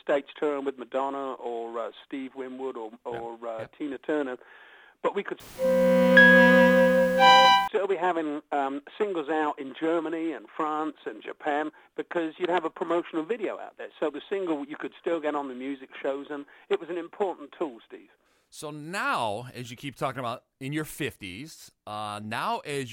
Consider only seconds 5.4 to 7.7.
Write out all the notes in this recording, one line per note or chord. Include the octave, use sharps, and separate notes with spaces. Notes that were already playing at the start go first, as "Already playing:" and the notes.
F#3 B3 C5
G#6
G5 B5